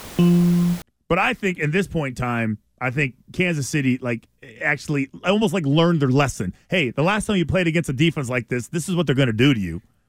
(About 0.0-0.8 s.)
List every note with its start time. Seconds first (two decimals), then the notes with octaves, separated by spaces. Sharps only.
0.19 F3